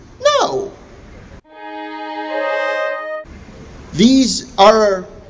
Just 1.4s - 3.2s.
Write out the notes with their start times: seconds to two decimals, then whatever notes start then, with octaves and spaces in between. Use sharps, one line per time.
1.51 D#4 G#4
2.30 C5 C#5 D#5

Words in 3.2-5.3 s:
These are,